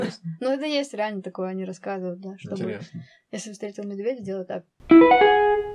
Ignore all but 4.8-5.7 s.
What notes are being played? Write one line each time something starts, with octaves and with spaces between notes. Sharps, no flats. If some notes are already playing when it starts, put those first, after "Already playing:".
E4
B4
F#5
G#4